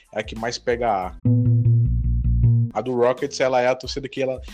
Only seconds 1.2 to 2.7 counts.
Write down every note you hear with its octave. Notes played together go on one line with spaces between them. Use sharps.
A#2 B3
A#2
A#2
A#1
A#1
A#1
A#2 A#3